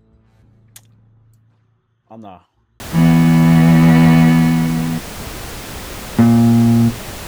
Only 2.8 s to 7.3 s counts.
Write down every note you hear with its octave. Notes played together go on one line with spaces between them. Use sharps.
E3 B3
A#2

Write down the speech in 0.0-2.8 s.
Anna,